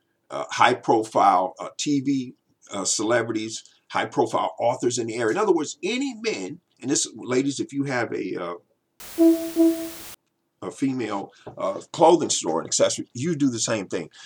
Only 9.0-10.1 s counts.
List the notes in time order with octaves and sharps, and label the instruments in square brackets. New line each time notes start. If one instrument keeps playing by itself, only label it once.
[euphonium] E4
E4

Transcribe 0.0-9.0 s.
uh, high profile uh, TV uh, celebrities, high profile authors in the area. In other words, any men, and this, ladies, if you have a uh,